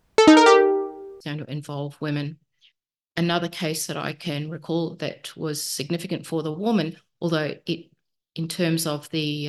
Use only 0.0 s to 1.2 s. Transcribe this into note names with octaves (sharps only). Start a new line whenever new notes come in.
A4
D#4
A#4
G4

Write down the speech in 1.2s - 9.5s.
going to involve women. Another case that I can recall that was significant for the woman, although it, in terms of the